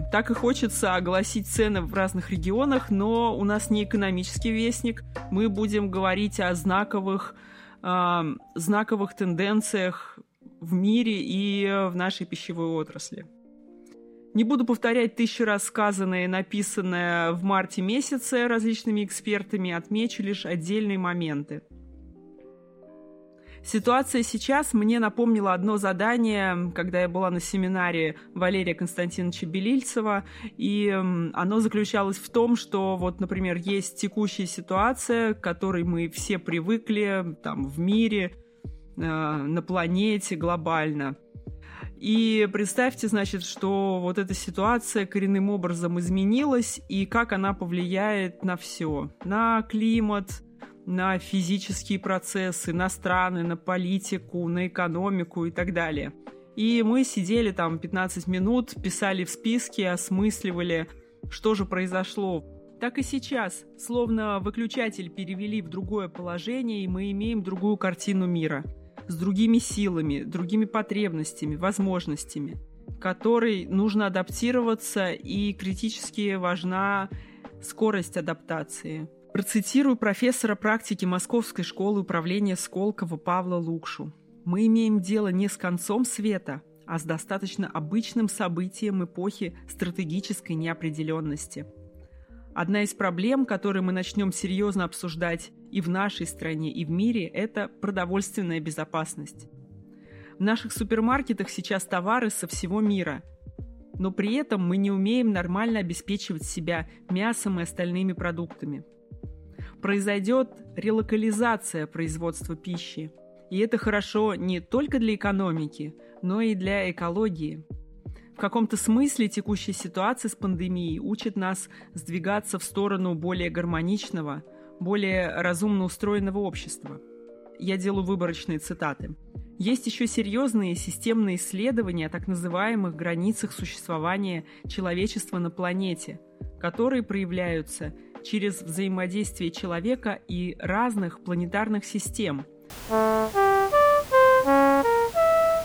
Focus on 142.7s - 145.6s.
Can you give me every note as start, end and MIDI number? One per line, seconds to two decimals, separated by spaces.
142.91 143.25 57
143.35 143.66 67
143.72 143.99 74
144.13 144.40 72
144.46 144.82 61
144.83 145.06 70
145.16 145.61 76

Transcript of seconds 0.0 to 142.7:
Так и хочется огласить цены в разных регионах, но у нас не экономический вестник. Мы будем говорить о знаковых, э, знаковых тенденциях в мире и в нашей пищевой отрасли. Не буду повторять тысячу раз сказанное и написанное в марте месяце различными экспертами, отмечу лишь отдельные моменты. Ситуация сейчас мне напомнила одно задание, когда я была на семинаре Валерия Константиновича Белильцева, и оно заключалось в том, что вот, например, есть текущая ситуация, к которой мы все привыкли там в мире, на планете глобально– и представьте, значит, что вот эта ситуация коренным образом изменилась, и как она повлияет на все. На климат, на физические процессы, на страны, на политику, на экономику и так далее. И мы сидели там 15 минут, писали в списке, осмысливали, что же произошло. Так и сейчас, словно выключатель перевели в другое положение, и мы имеем другую картину мира– с другими силами, другими потребностями, возможностями, которой нужно адаптироваться и критически важна скорость адаптации. Процитирую профессора практики Московской школы управления Сколково Павла Лукшу. «Мы имеем дело не с концом света, а с достаточно обычным событием эпохи стратегической неопределенности. Одна из проблем, которые мы начнем серьезно обсуждать и в нашей стране, и в мире, это продовольственная безопасность. В наших супермаркетах сейчас товары со всего мира, но при этом мы не умеем нормально обеспечивать себя мясом и остальными продуктами. Произойдет релокализация производства пищи. И это хорошо не только для экономики, но и для экологии. В каком-то смысле текущая ситуация с пандемией учит нас сдвигаться в сторону более гармоничного– более разумно устроенного общества. Я делаю выборочные цитаты. Есть еще серьезные системные исследования о так называемых границах существования человечества на планете, которые проявляются через взаимодействие человека и разных планетарных систем–